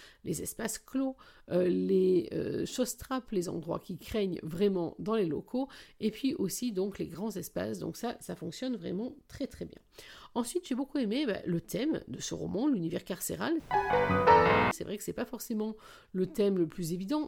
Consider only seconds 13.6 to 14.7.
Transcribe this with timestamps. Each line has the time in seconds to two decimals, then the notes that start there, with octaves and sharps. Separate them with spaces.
13.71 G4 F#5 G#5 A5 B5
13.90 G1 B4 F#5 A#5
14.10 F#2 B5 D#6
14.27 E2 A4 B4 D5 A#5 B5
14.45 B1 G#2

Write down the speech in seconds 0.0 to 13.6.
les espaces clos, euh, les euh, choses trappes, les endroits qui craignent vraiment dans les locaux, et puis aussi donc les grands espaces. Donc ça, ça fonctionne vraiment très très bien. Ensuite, j'ai beaucoup aimé bah, le thème de ce roman, l'univers carcéral.